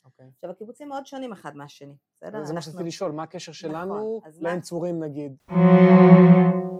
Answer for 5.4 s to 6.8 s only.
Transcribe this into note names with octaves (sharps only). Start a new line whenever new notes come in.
F3 F#3